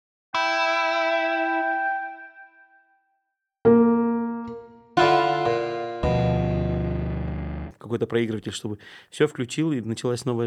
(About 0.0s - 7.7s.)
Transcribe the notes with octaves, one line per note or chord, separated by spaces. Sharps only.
E4 G5
A#3
D3 E4 F4 F#5
A#2
D2 B2 F3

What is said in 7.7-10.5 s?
какой-то проигрыватель, чтобы все включил, и началась новая